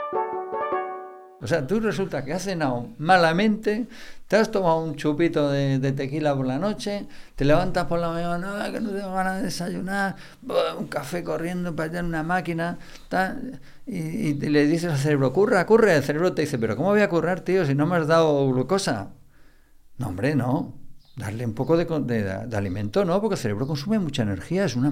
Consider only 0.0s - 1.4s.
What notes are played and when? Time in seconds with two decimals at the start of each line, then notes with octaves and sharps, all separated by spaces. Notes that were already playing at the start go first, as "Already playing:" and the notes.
Already playing: D5
0.13 F#4 A4 C#5
0.33 F#4
0.52 A4 C#5
0.61 D5
0.72 F#4 C#5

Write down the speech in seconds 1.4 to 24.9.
O sea, tú resulta que has cenado malamente, te has tomado un chupito de, tequila por la noche, te levantas por la mañana, que no te van a desayunar, un café corriendo para allá en una máquina, y, le dices al cerebro, curra, curre, el cerebro te dice, pero ¿cómo voy a currar, tío, si no me has dado glucosa? No, hombre, no. Darle un poco de, de alimento, no, porque el cerebro consume mucha energía, es una